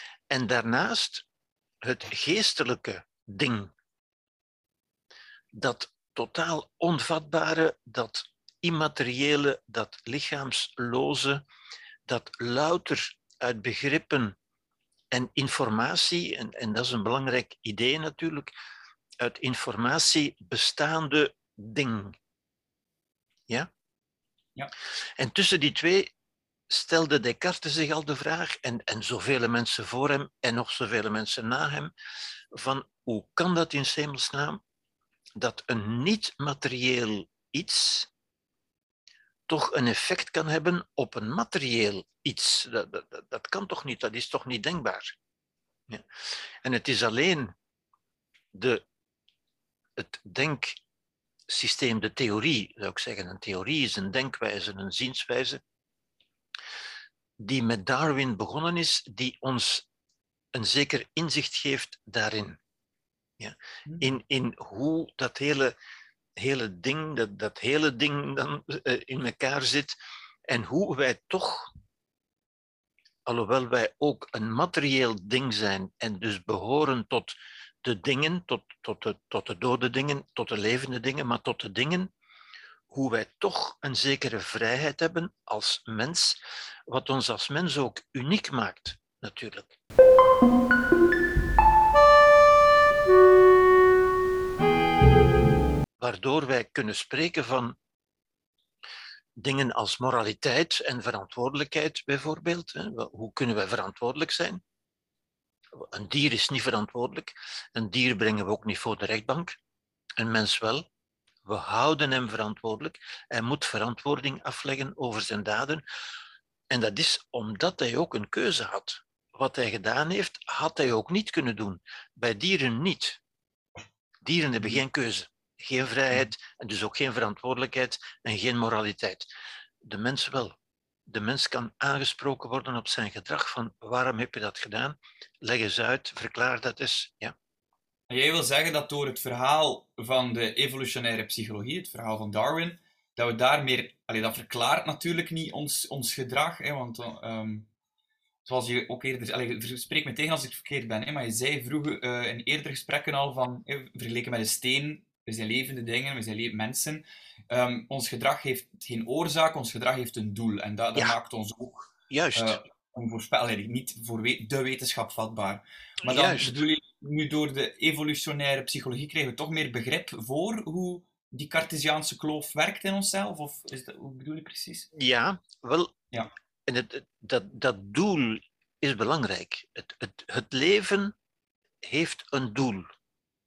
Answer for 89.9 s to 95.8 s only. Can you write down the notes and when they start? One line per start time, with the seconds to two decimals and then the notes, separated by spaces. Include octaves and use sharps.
89.99 C5
90.19 C6
90.42 B3
90.71 F#6
90.92 F4
91.12 A6
91.36 G1
91.59 A5
91.95 D5
93.07 F#4
94.59 E3 B3 G#4 G5
95.02 C2 F3 B3 A4
95.42 D3 A3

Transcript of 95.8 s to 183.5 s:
Waardoor wij kunnen spreken van dingen als moraliteit en verantwoordelijkheid, bijvoorbeeld. Hoe kunnen wij verantwoordelijk zijn? Een dier is niet verantwoordelijk. Een dier brengen we ook niet voor de rechtbank. Een mens wel. We houden hem verantwoordelijk. Hij moet verantwoording afleggen over zijn daden. En dat is omdat hij ook een keuze had. Wat hij gedaan heeft, had hij ook niet kunnen doen. Bij dieren niet. Dieren hebben geen keuze, geen vrijheid en dus ook geen verantwoordelijkheid en geen moraliteit. De mens wel. De mens kan aangesproken worden op zijn gedrag van waarom heb je dat gedaan? Leg eens uit, verklaar dat eens. Ja. Jij wil zeggen dat door het verhaal van de evolutionaire psychologie, het verhaal van Darwin, dat we daar meer... Dat verklaart natuurlijk niet ons, ons gedrag, hè, want ehm, zoals je ook eerder... Allee, spreek me tegen als ik verkeerd ben, hè, maar je zei vroeger uh, in eerdere gesprekken al van, vergeleken met een steen, we zijn levende dingen, we zijn mensen. Um, ons gedrag heeft geen oorzaak, ons gedrag heeft een doel. En dat, dat maakt ons ook... Juist. Uh, onvoorspelbaar, niet voor we de wetenschap vatbaar. Maar dan Juist. bedoel je, nu door de evolutionaire psychologie krijgen we toch meer begrip voor hoe die Cartesiaanse kloof werkt in onszelf? Of is dat, hoe bedoel je precies? Ja, wel. Ja. En het, dat, dat doel is belangrijk. Het, het, het leven heeft een doel.